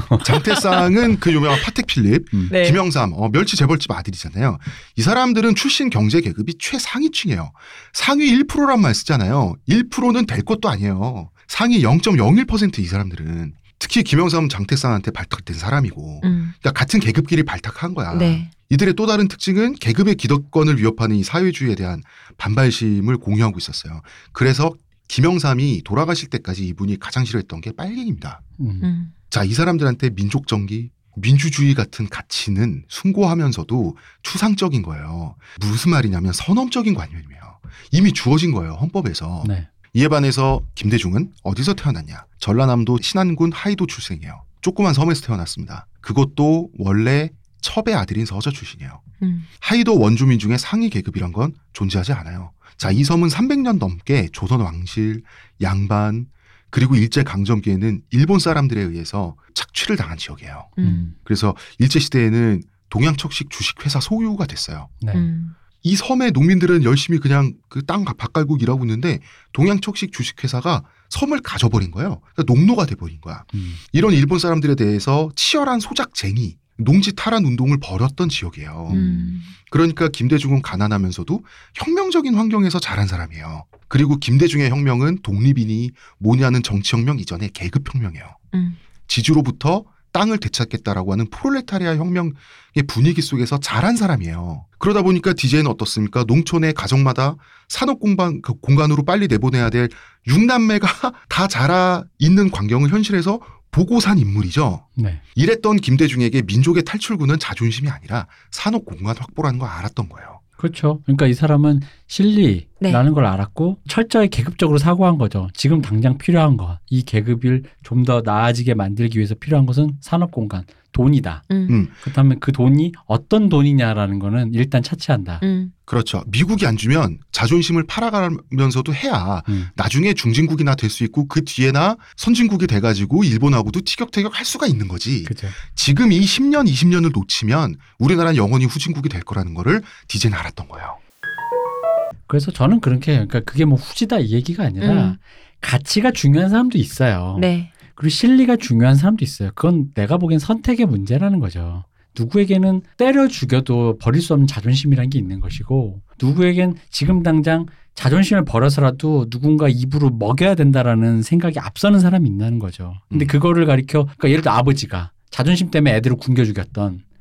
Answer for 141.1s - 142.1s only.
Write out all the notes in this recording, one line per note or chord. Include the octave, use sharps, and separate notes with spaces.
G#6
A#5
B4
C#6
E5
D5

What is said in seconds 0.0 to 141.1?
장택상은 그 유명한 Patek Philippe 음. 네. 김영삼, 어, 멸치 재벌집 아들이잖아요. 이 사람들은 출신 경제 계급이 최상위층이에요. 상위 1%란 말 쓰잖아요. 1%는 댈 것도 아니에요. 상위 0.01%이 사람들은. 특히 김영삼, 장택상한테 발탁된 사람이고. 음. 그러니까 같은 계급끼리 발탁한 거야. 네. 이들의 또 다른 특징은 계급의 기득권을 위협하는 이 사회주의에 대한 반발심을 공유하고 있었어요. 그래서 김영삼이 돌아가실 때까지 이분이 가장 싫어했던 게 빨갱입니다. 음. 음. 자, 이 사람들한테 민족 정기, 민주주의 같은 가치는 숭고하면서도 추상적인 거예요. 무슨 말이냐면 선언적인 관념이에요. 이미 주어진 거예요, 헌법에서. 네. 이에 반해서 김대중은 어디서 태어났냐? 전라남도 신안군 하이도 출생이에요. 조그만 섬에서 태어났습니다. 그것도 원래 첩의 아들인 서저 출신이에요. 음. 하이도 원주민 중에 상위 계급이란 건 존재하지 않아요. 자, 이 섬은 300년 넘게 조선 왕실, 양반, 그리고 일제 강점기에는 일본 사람들에 의해서 착취를 당한 지역이에요. 음. 음. 그래서 일제 시대에는 동양척식 주식회사 소유가 됐어요. 네. 음. 이 섬의 농민들은 열심히 그냥 그땅밥 깔고 일하고 있는데 동양척식 주식회사가 섬을 가져버린 거예요. 그러니까 농노가 돼버린 거야. 음. 이런 일본 사람들에 대해서 치열한 소작쟁이, 농지 탈환 운동을 벌였던 지역이에요. 음. 그러니까 김대중은 가난하면서도 혁명적인 환경에서 자란 사람이에요. 그리고 김대중의 혁명은 독립이니 뭐냐는 정치혁명 이전의 계급혁명이에요. 음. 지주로부터 땅을 되찾겠다라고 하는 프롤레타리아 혁명의 분위기 속에서 자란 사람이에요. 그러다 보니까 디제이는 어떻습니까? 농촌의 가정마다 산업 공간, 그 공간으로 빨리 내보내야 될 6남매가 다 자라 있는 광경을 현실에서 보고 산 인물이죠. 네. 이랬던 김대중에게 민족의 탈출구는 자존심이 아니라 산업 공간 확보라는 걸 알았던 거예요. 그렇죠. 그러니까 이 사람은 실리 라는 네. 걸 알았고 철저히 계급적으로 사고한 거죠. 지금 당장 필요한 거. 이 계급을 좀 더 나아지게 만들기 위해서 필요한 것은 산업 공간, 돈이다. 음. 음. 그렇다면 그 돈이 어떤 돈이냐라는 거는 일단 차치한다. 음. 그렇죠. 미국이 안 주면 자존심을 팔아가면서도 해야 음. 나중에 중진국이나 될 수 있고 그 뒤에나 선진국이 돼가지고 일본하고도 티격태격 할 수가 있는 거지. 그죠. 지금 이 10년, 20년을 놓치면 우리나라는 영원히 후진국이 될 거라는 거를 디제는 알았던 거예요.